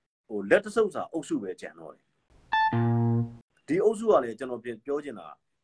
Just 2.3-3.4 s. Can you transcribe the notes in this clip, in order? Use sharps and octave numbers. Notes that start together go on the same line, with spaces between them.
A5
A#2